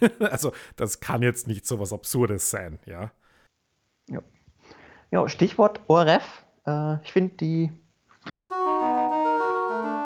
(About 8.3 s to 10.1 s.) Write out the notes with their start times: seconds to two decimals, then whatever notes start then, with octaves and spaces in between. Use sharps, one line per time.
8.51 F#4
8.65 D#4
8.80 B3
8.95 D#4
9.10 D#4
9.25 A#4
9.39 F#4
9.54 A#4
9.69 A3
9.83 D4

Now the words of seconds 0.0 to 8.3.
also das kann jetzt nicht so was Absurdes sein, ja. Ja, ja Stichwort ORF. Äh, ich finde die,